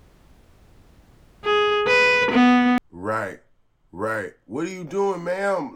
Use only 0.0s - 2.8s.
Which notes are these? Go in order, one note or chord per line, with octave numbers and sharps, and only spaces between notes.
G#4
B4
B3